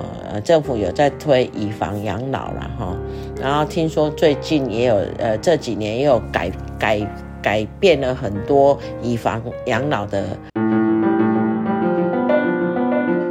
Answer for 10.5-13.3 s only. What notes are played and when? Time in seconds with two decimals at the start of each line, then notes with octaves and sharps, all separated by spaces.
10.56 A2
10.72 A2
10.88 E3
11.03 G3
11.19 A2
11.35 A2
11.50 E3
11.66 G3
11.82 F3
11.97 F3
12.13 B3
12.29 D4
12.44 F3
12.61 F3
12.76 B3
12.92 D4
13.07 F3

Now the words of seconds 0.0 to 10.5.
呃，政府有在推以房养老了哈，然后听说最近也有，呃，这几年也有改改改变了很多以房养老的